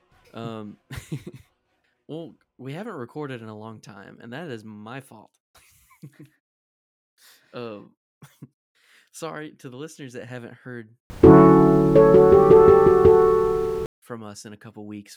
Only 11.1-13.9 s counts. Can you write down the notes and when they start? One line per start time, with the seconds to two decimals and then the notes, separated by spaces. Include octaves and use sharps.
11.23 D3 F#3 C#4 E4 F#4 A4
11.96 A4 C#5
12.14 F#4 A4
12.32 G4
12.50 F#4 A4
12.68 G4
12.87 F#4
13.05 F#4 A4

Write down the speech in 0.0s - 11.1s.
Um, well, we haven't recorded in a long time, and that is my fault. um, sorry to the listeners that haven't heard